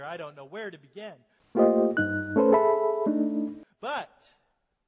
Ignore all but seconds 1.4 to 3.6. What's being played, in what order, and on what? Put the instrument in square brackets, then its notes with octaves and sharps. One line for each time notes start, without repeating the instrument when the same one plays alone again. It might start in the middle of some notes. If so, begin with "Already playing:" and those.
[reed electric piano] A3 A#3 F4 G4 C5 D#5
G2 D#4 F#6
A3 C#4 A4 B4 C5
G#4 A4 E5 B5
A3 D4 D#4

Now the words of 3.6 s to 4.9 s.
But